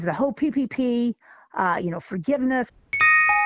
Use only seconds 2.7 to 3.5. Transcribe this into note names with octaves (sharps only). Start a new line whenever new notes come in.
C#7
D#6 A#6 D#7
G#5